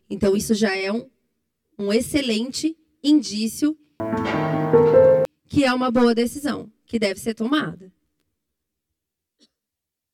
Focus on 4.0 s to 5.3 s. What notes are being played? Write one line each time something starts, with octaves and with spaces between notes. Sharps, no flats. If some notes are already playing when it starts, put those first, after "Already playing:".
Already playing: A2
A3
D#3
D#3
A3 A#4
A4 C5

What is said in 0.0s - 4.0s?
Então isso já é um, um excelente indício